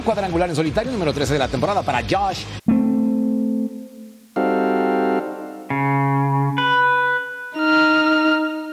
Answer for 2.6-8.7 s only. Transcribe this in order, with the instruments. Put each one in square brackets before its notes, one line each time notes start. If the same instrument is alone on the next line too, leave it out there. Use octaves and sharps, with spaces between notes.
[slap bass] A3 C4
[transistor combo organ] G3 C4 D#4 F#4 A4 F5
[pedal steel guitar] C#3
B4
[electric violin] D#4 F6